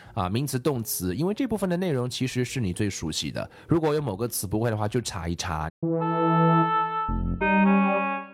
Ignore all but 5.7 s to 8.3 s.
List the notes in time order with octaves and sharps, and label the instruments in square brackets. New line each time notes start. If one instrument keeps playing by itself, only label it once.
[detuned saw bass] E3
[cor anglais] A4
[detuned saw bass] F1
[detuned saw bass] G3 [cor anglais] D#4
[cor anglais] C#4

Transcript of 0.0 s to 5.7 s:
啊，名词、动词，因为这部分的内容其实是你最熟悉的。如果有某个词不会的话，就查一查。